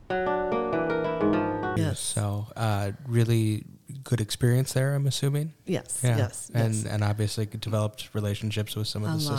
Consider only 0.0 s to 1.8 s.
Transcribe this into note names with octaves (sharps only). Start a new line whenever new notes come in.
F#3
D4
A#3
E3
A#4
E4
G#2
F3
F#4